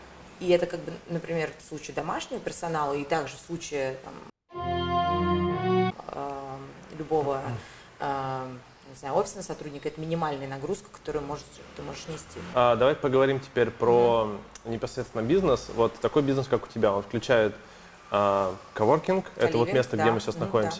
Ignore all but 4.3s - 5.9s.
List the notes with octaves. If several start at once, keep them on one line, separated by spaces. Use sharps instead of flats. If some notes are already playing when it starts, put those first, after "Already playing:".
F2 C3 F3 F4
F2 D#3 F#3
A#2 F#3 F#4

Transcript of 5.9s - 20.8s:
э, любого э, не знаю, офисного сотрудника, это минимальная нагрузка, которую можешь, ты можешь нести. А, давай поговорим теперь про mm-hmm. непосредственно бизнес. Вот такой бизнес, как у тебя, он включает а, коворкинг– это вот место, да. где мы сейчас находимся.